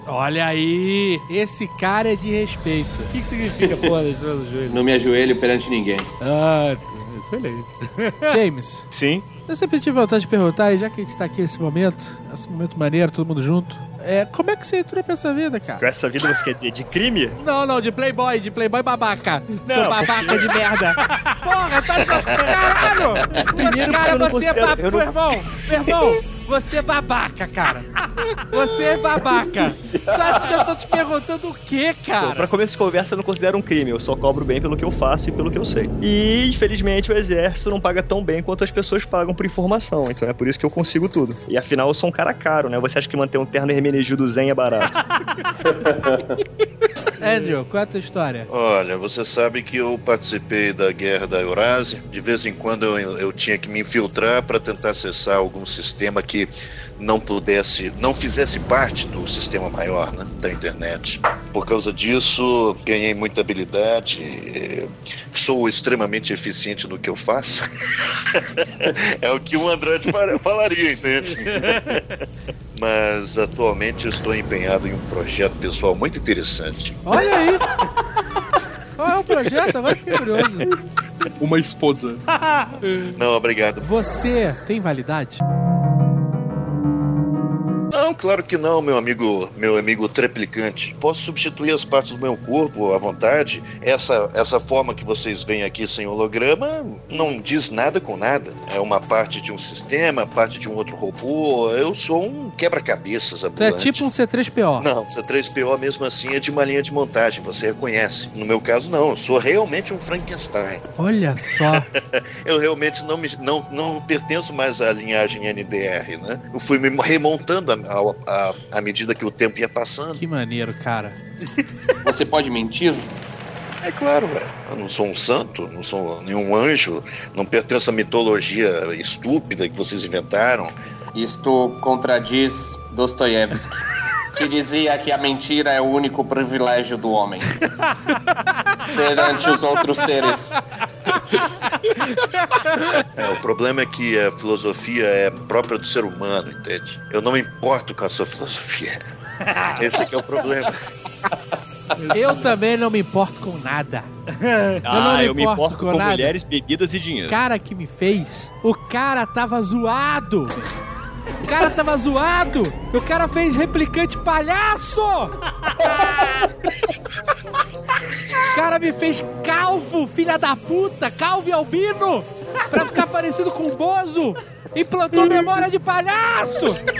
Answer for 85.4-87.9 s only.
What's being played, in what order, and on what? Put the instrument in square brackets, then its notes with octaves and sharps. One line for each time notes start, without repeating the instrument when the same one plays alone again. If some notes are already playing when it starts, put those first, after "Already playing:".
Already playing: [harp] C#3 F3
C#2
C#3 F3
D#3
G3 B3
D#3
G3 B3
D2
D3 G3
D2
D3 G3
D#3
F#3 B3 D#4
D#3
F#3 B3 D#4